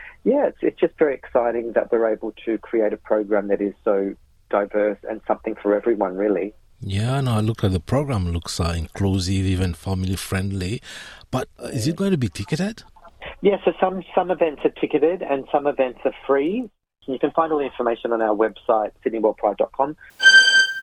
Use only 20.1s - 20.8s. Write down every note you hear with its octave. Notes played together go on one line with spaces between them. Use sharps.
G6